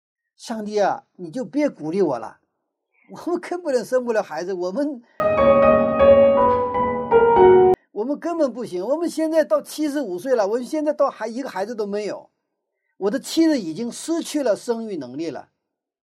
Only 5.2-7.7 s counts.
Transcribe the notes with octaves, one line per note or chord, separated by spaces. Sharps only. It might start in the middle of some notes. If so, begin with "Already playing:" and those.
Already playing: D#5 D#6
C#5 C#6
D#5 D#6
C#5 C#6
B4 B5
B4 B5
A#4 A#5
F#4 F#5